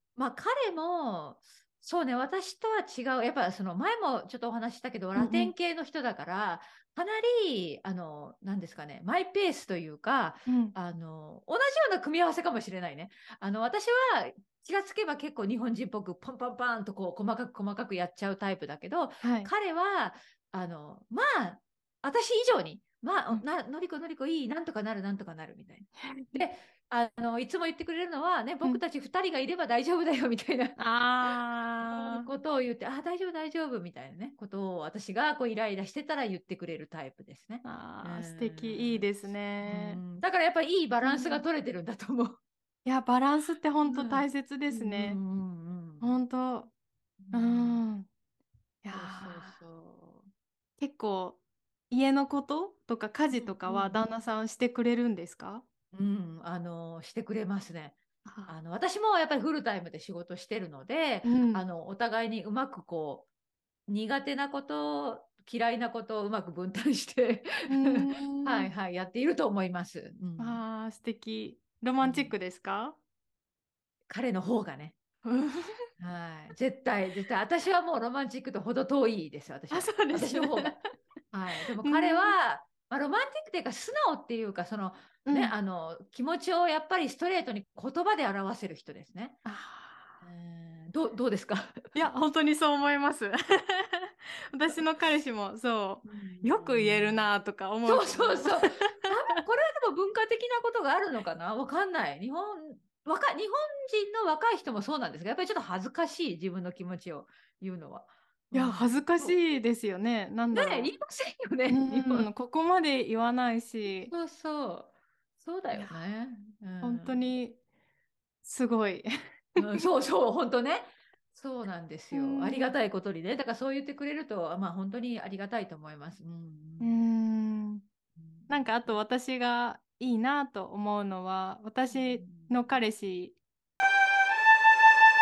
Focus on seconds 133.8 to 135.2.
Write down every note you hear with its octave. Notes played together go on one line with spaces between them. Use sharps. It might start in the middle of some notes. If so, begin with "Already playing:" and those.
Already playing: G5
A5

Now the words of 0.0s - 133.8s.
まあ彼も、そうね、私とは違う。やっぱその前もちょっとお話したけど、ラテン系の人だから、かなり、あの、何ですかね、マイペースというか、うん、あの、同じような組み合わせかもしれないね。あの、私は気がつけば結構日本人っぽくパンパンパンとこう細かく細かくやっちゃうタイプだけど、はい、彼は、あの、まあ、私以上に、まあ、な、のりこのりこいい、なんとかなる、なんとかなるみたいな。で、あの、いつも言ってくれるのはね、僕たち二人がいれば大丈夫だよ、みたいな、ああ。ことを言って、あ大丈夫、大丈夫、みたいなね、ことを私がこうイライラしてたら言ってくれるタイプですね。ああ、素敵、いいですね。だからやっぱりいいバランスが取れてるんだと思う。いや、バランスって本当大切ですね。本当。うん。いやそうそう結構、家のこととか家事とかは旦那さんしてくれるんですか？うん、あの、してくれますね。あの、私もやっぱりフルタイムで仕事してるので、うん、あの、お互いにうまくこう、苦手なこと、嫌いなことをうまく分担してはいはい、やっていると思います。うん、ああ、素敵。ロマンチックですか、彼の方がね。はい。絶対、絶対。私はもうロマンチックとほど遠いです、私は。あ、そうです、ね、私の方が。はい。でも彼は、まあ、ロマンティックというか素直っていうか、その、ね、うん、あの、気持ちをやっぱりストレートに言葉で表せる人ですね。どう、どうですか？いや、本当にそう思います。私の彼氏もそう、よく言えるなとか思う。そうそうそう。これはでも文化的なことがあるのかな？わかんない。日本、若日本人の若い人もそうなんですが、やっぱりちょっと恥ずかしい自分の気持ちを言うのは。いや、恥ずかしいですよね。なんだろう。ね言いませんよね。うん、ここまで言わないし。そうそう。そうだよね。うん、本当に、すごい、うん。そうそう、本当ね。そうなんですよ。ありがたいことにね。だからそう言ってくれると、まあ本当にありがたいと思います。うん。うんなんかあと私がいいなと思うのは、私の彼氏、